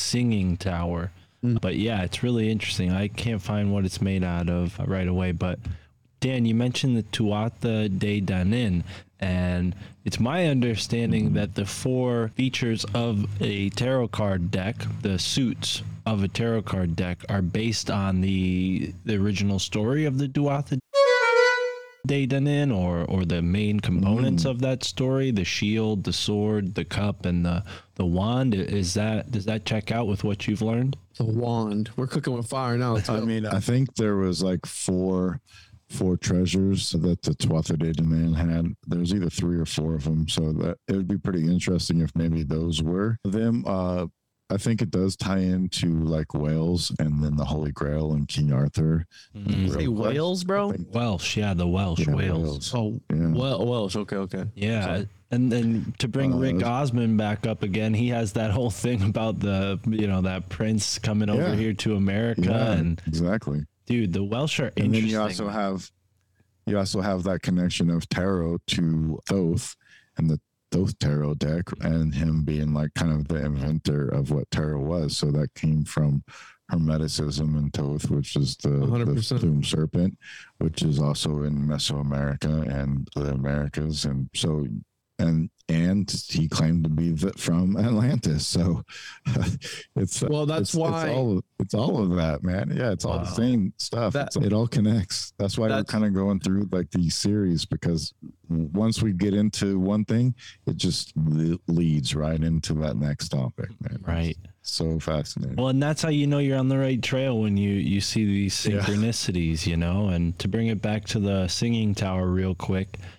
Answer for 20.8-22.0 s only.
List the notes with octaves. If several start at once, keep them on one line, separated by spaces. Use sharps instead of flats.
C#5
B4
A#4
B4